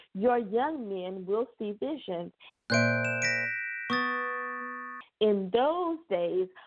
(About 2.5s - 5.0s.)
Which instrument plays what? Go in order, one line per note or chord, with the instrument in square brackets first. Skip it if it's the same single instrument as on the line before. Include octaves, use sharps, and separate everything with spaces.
[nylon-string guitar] A#2 C5 E5 [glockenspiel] F#6 G6 D7
[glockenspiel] E7
A#6 B6 D7
[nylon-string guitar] B3 [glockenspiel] C#6 D#6 A6